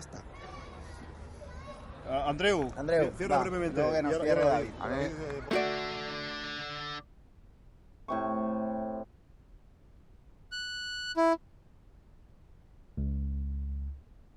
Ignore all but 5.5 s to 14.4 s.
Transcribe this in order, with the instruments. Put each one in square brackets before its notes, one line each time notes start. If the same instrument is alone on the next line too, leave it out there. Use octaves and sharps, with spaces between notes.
[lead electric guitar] D3 D4 [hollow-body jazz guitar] A3 F#4 D5
[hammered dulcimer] A2 C3 C#6
[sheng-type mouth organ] F#6
E4
[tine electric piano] C#2